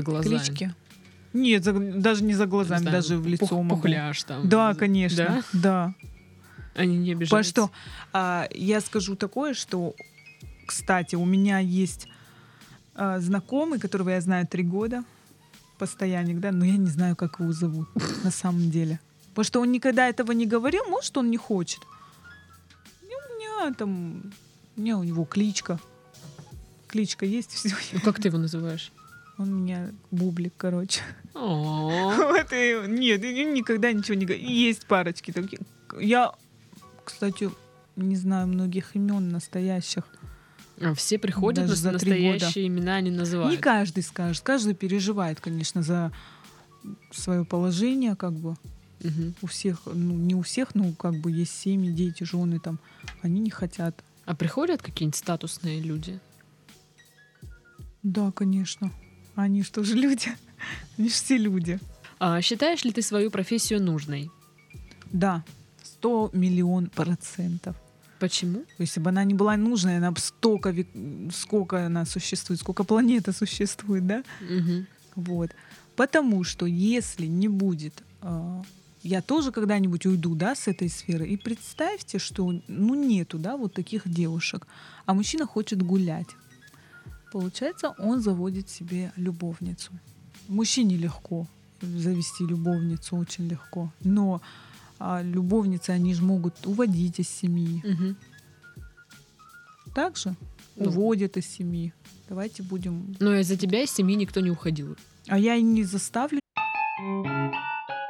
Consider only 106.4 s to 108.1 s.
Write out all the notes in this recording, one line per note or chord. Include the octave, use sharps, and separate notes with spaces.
A5 D#6
G#5 A5
G3 C6
C#3 E4 A5 F6
A5 A#5 C6 D6 F#6
C#5 G#5 F#6